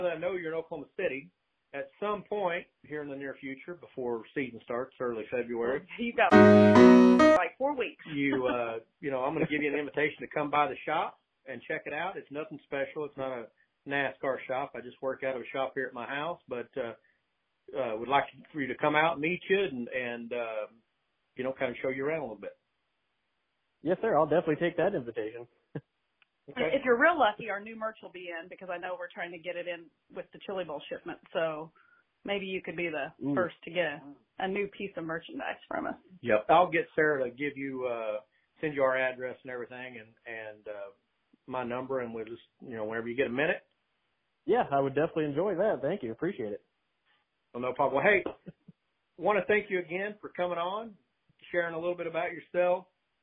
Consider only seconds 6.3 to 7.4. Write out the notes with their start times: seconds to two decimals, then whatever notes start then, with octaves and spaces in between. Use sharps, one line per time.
6.31 G#2 D#4 F#4
6.75 F#3 B3
7.19 D#4